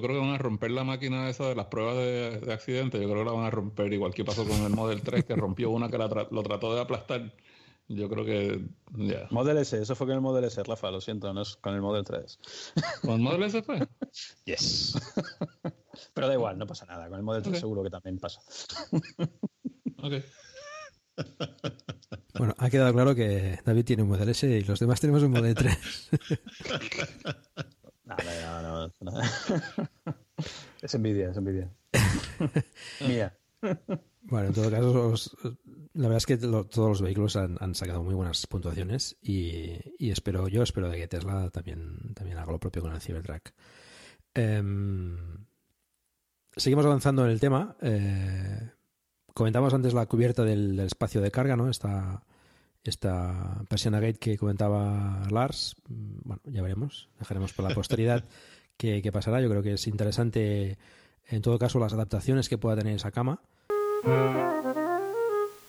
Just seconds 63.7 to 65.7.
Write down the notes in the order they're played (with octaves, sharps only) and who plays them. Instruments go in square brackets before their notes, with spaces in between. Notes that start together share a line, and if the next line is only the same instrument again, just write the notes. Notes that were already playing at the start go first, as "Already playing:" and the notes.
Already playing: [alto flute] G#4
[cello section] C3 [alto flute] A#4
[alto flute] G#4
G4
D#4
F4
D#4
C4
D#4
F4
G4
A#4
G#4